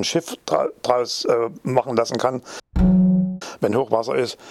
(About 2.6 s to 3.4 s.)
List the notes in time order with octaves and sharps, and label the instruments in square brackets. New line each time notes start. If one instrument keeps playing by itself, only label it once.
[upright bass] E3 F#3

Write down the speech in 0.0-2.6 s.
Schiff draus äh, machen lassen kann,